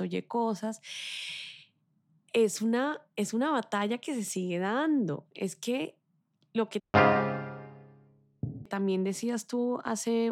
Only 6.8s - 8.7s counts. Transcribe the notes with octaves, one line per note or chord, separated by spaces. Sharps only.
G#2 C#3 C4 F4 G4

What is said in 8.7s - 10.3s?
también decías tú hace